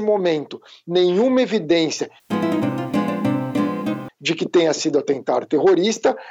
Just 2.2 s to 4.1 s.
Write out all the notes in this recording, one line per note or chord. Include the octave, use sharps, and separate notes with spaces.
F3 G#3 B3 D#4
E4
D#4
C3 D4
F4
F3 G#3 B3 D4
D4
C3 D4
F3 G#3 B3 D4
C3 D#4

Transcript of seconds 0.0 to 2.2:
momento, nenhuma evidência